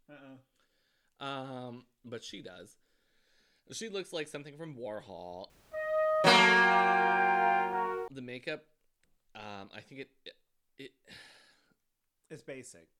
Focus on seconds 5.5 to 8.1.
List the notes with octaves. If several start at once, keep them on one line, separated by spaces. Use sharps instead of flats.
D#5
F#3 A3 A#3 A4
F4 F5 G5
F#4 A#4